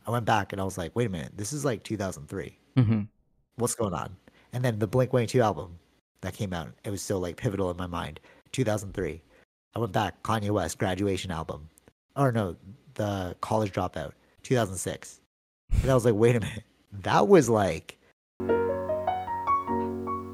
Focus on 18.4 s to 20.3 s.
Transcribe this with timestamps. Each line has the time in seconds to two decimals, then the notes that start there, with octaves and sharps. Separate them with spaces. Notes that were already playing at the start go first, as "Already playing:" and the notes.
Already playing: F#2 F#3 A#3
18.49 A#4
18.69 C#5
18.89 D#5
19.07 F#5
19.27 A#5
19.47 C#6
19.67 F#2 F#3 A#3 A#5
20.07 C#6